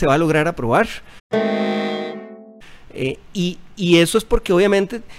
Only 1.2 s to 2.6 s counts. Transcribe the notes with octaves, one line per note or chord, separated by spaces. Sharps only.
D#3 G#3 A3 C4 F#4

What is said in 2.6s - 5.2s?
Eh, y, y eso es porque obviamente